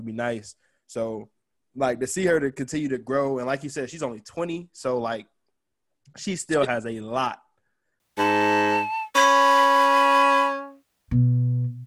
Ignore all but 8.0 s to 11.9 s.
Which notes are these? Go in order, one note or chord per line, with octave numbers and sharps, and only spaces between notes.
G#2 A5
C#4 B5
B2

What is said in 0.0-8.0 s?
be nice. So like to see her to continue to grow, and like you said, she's only twenty, so like she still has a lot,